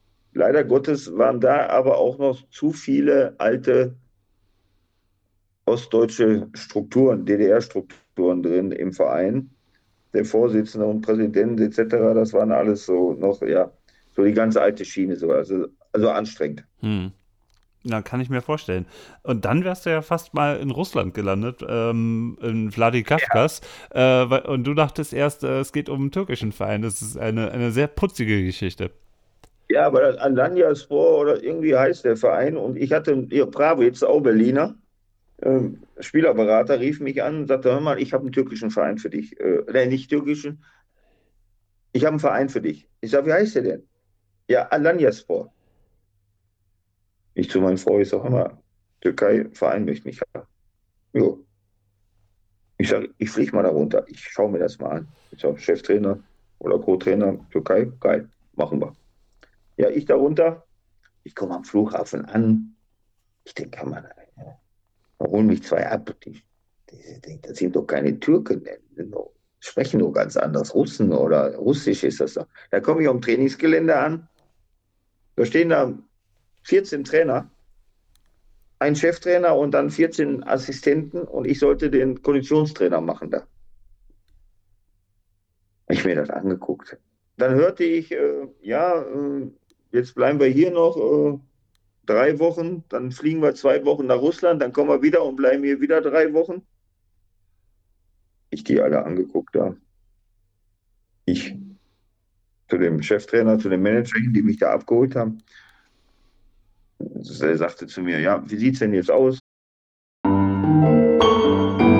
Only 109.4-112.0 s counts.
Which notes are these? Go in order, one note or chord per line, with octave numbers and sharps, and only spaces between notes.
G2
D#3
A#3 C5 E5
A3 C#6 G7
G2
G1 A2 B3 D7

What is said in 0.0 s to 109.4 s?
Leider Gottes waren da aber auch noch zu viele alte ostdeutsche Strukturen, DDR-Strukturen drin im Verein. Der Vorsitzende und Präsident etc., das waren alles so noch, ja, so die ganz alte Schiene, so, also, also anstrengend. Hm. Na, kann ich mir vorstellen. Und dann wärst du ja fast mal in Russland gelandet, ähm, in Vladikavkaz. Ja. Äh, und du dachtest erst, äh, es geht um einen türkischen Verein. Das ist eine, eine sehr putzige Geschichte. Ja, aber das Alanya Spor oder irgendwie heißt der Verein. Und ich hatte, ihr Pravitz, auch Berliner, äh, Spielerberater, rief mich an und sagte, hör mal, ich habe einen türkischen Verein für dich. Äh, nein, nicht türkischen. Ich habe einen Verein für dich. Ich sage, wie heißt der denn? Ja, Alanya Spor. Ich zu meiner Frau, ich sage, mal, Türkei, Verein möchte mich haben. Jo. Ich sage, ich fliege mal da runter. Ich schaue mir das mal an. Ich sage, Cheftrainer oder Co-Trainer, Türkei, geil, machen wir. Ja, ich da runter. Ich komme am Flughafen an. Ich denke, kann man, ja, holen mich zwei ab. Die, die, die, das sind doch keine Türken, die sprechen nur ganz anders. Russen oder Russisch ist das doch. Da komme ich am Trainingsgelände an. Da stehen da 14 Trainer, ein Cheftrainer und dann 14 Assistenten und ich sollte den Konditionstrainer machen da. Ich mir das angeguckt. Dann hörte ich, äh, ja, äh, jetzt bleiben wir hier noch äh, drei Wochen, dann fliegen wir zwei Wochen nach Russland, dann kommen wir wieder und bleiben hier wieder drei Wochen. Ich die alle angeguckt da. Ich zu dem Cheftrainer, zu den Managern, die mich da abgeholt haben er sagte zu mir, ja, wie sieht es denn jetzt aus?